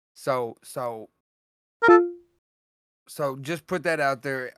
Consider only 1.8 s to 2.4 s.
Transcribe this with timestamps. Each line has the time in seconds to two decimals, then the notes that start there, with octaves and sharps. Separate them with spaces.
1.83 A#4
1.88 F4 A4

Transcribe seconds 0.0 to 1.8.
so so